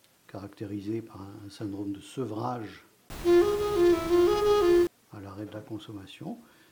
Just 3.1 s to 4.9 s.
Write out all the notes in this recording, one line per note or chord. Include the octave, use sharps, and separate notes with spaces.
F4
G#4
G#4
F4
E4
F4
G#4
G#4
F4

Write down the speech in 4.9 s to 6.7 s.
à l'arrêt de la consommation,